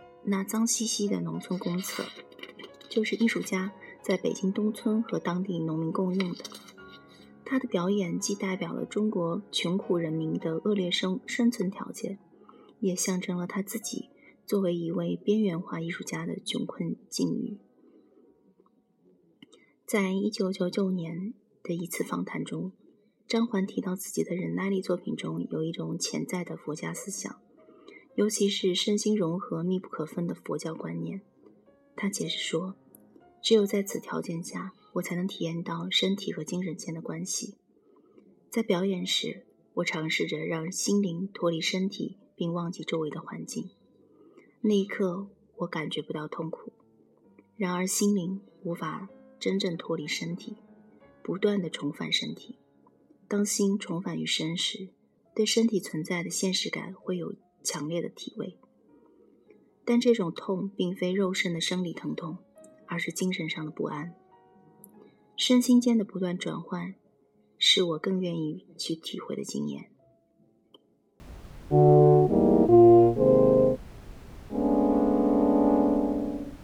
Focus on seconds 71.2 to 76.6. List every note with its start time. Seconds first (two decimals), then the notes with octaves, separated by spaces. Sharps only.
71.72 D3 F#4
72.29 E2 G3 G#3 A#3 D#4 E4
72.68 A#2 F4
73.16 C3 D#3 G#3 A#3 G#4 C5
74.52 G#3 A3 B3 C#4 D4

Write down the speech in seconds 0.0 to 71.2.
那脏兮兮的农村公厕，就是艺术家在北京东村和当地农民共用的。他的表演既代表了中国穷苦人民的恶劣生生存条件，也象征了他自己作为一位边缘化艺术家的窘困境遇。在一九九九年的一次访谈中，张环提到自己的忍耐力作品中有一种潜在的佛家思想，尤其是身心融合、密不可分的佛教观念。他解释说：“只有在此条件下，我才能体验到身体和精神间的关系。在表演时，我尝试着让心灵脱离身体，并忘记周围的环境。那一刻，我感觉不到痛苦。然而，心灵无法。”真正脱离身体，不断的重返身体。当心重返于身时，对身体存在的现实感会有强烈的体味。但这种痛并非肉身的生理疼痛，而是精神上的不安。身心间的不断转换，是我更愿意去体会的经验。